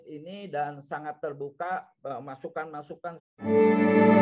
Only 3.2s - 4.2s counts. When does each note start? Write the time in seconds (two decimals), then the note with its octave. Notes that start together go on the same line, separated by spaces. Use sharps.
3.44 A2 G3 D4 A4